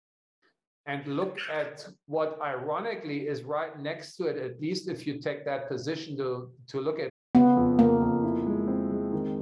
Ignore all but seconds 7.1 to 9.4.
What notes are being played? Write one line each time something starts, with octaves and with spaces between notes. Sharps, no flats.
C#3 B3
F2
C#3 A#3
F2
E4
G#3
C4
G#3
D#3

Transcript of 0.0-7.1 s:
and look at what ironically is right next to it, at least if you take that position to, to look at